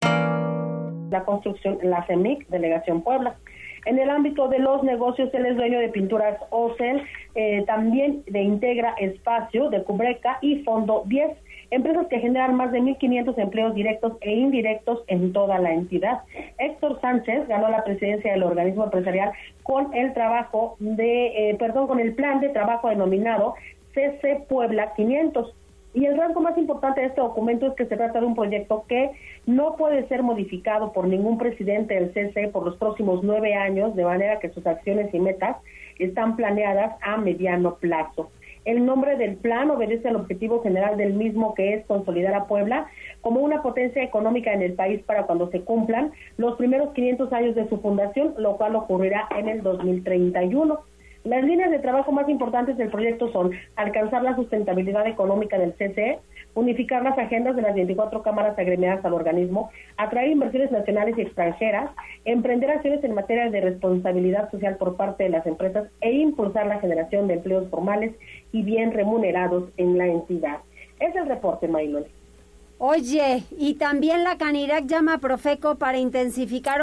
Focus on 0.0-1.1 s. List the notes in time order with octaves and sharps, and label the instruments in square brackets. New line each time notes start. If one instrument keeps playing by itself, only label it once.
[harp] E3 C#4 F6 [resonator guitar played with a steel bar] A#3 D5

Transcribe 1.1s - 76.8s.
la Construcción, la CEMIC, Delegación Puebla. En el ámbito de los negocios, él es dueño de Pinturas Ocel, eh, también de Integra Espacio, de Cubreca y Fondo 10 empresas que generan más de 1.500 empleos directos e indirectos en toda la entidad. Héctor Sánchez ganó la presidencia del organismo empresarial con el trabajo de, eh, perdón, con el plan de trabajo denominado CC Puebla 500. Y el rasgo más importante de este documento es que se trata de un proyecto que no puede ser modificado por ningún presidente del CC por los próximos nueve años, de manera que sus acciones y metas están planeadas a mediano plazo. El nombre del plan obedece al objetivo general del mismo, que es consolidar a Puebla como una potencia económica en el país para cuando se cumplan los primeros 500 años de su fundación, lo cual ocurrirá en el 2031. Las líneas de trabajo más importantes del proyecto son alcanzar la sustentabilidad económica del CCE, unificar las agendas de las 24 cámaras agremiadas al organismo, atraer inversiones nacionales y extranjeras, emprender acciones en materia de responsabilidad social por parte de las empresas e impulsar la generación de empleos formales y bien remunerados en la entidad. Es el reporte, Maylon. Oye, y también la Canirac llama a Profeco para intensificar